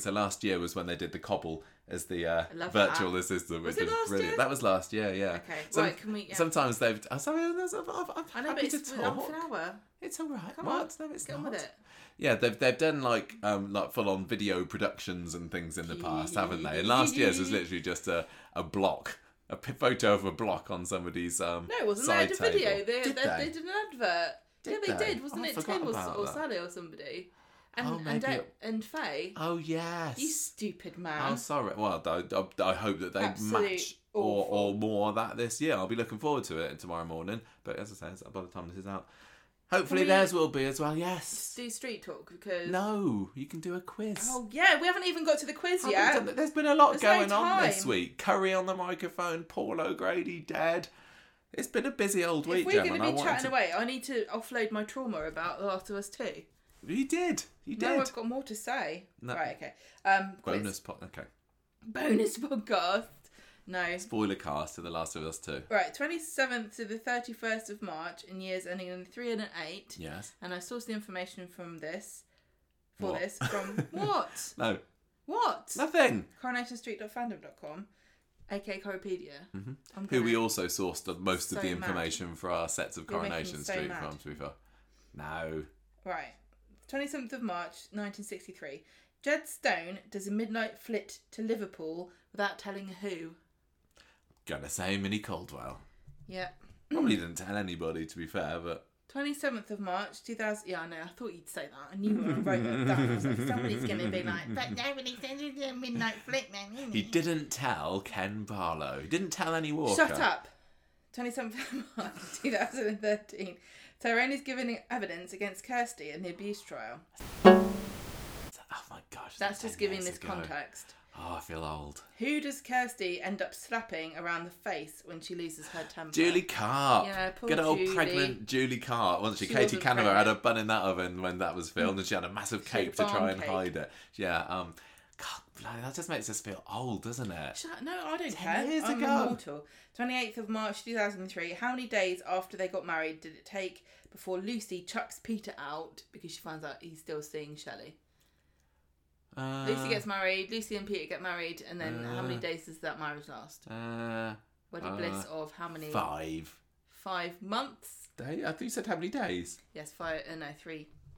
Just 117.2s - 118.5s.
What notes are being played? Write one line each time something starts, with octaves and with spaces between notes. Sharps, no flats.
G3 A3 F#4 C#5 F#5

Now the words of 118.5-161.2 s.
Oh my gosh. That's just giving this ago. context. Oh, I feel old. Who does Kirsty end up slapping around the face when she loses her temper? Julie Carp. Yeah, poor Good old Julie. pregnant Julie Carp, wasn't she? She Katy Cavanagh had a bun in that oven when that was filmed, and she had a massive cape to try and cake. hide it. Yeah. Um. Bloody, that just makes us feel old, doesn't it? Shut, no, I don't Ten care. years I'm ago. immortal. 28th of March 2003. How many days after they got married did it take before Lucy chucks Peter out because she finds out he's still seeing Shelley? Uh, Lucy gets married, Lucy and Peter get married, and then how many Uh, days does that marriage last? Uh, Wedding uh, bliss of how many? five. five months. Day? I thought you said how many days? Yes, five. Uh, no, three.